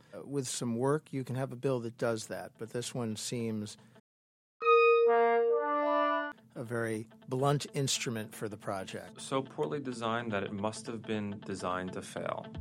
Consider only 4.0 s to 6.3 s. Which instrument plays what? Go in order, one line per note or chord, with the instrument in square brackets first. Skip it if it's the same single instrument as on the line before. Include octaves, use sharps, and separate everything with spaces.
[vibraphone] A#4 [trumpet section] D#6
[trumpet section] A#3
D4
[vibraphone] E5 B5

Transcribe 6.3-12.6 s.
a very blunt instrument for the project. So poorly designed that it must have been designed to fail.